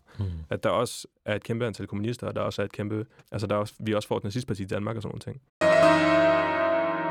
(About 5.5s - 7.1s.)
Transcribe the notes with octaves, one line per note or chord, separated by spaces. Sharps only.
F#2 E3 D#5
E5
D#4 D#5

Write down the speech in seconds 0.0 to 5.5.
Mm. At der også er et kæmpe antal kommunister, og der også er et kæmpe... Altså, der er også, vi også får et nazistparti i Danmark og sådan nogle ting.